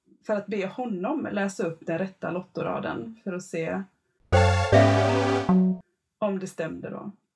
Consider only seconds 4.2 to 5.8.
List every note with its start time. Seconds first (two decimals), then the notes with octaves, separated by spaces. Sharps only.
4.32 F#2 A4 C5 C#5 F5 G5 A5
4.72 G#2 B3 C#4 G4 D5 E5 F5
5.09 A#5
5.49 F#3